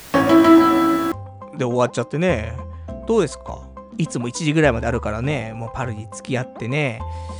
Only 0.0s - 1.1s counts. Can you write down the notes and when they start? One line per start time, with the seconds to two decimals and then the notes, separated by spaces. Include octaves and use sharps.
0.14 A1 C#4
0.29 E4
0.44 E4